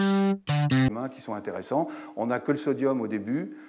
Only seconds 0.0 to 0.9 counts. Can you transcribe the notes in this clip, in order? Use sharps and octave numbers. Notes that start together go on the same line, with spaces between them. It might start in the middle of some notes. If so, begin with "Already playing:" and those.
Already playing: G3
D3
C3